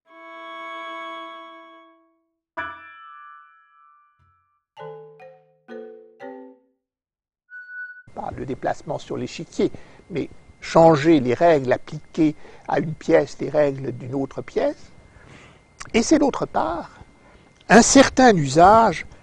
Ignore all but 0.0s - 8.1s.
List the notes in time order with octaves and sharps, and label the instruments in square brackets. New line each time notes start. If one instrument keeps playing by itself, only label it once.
[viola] E4 C#6
[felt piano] D6 E6 F#6 G#6 A6 D7
[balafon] D#3 A4 C5 D5 G#5 A5
C5 F#5
A#3 F4 A4 B4 C5
C4 G4 B4 C#5 G5
[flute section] F#6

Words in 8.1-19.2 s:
pas le déplacement sur l'échiquier, mais changer les règles appliquées à une pièce des règles d'une autre pièce. Et c'est d'autre part un certain usage